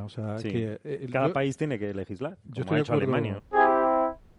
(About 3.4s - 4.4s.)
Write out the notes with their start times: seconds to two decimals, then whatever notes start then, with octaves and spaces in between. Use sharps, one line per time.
3.53 C4 E4 G4 G#4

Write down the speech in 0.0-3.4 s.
O sea, Sí. que eh, Cada yo- país tiene que legislar, Yo estoy ha de hecho acuerdo, Alemania,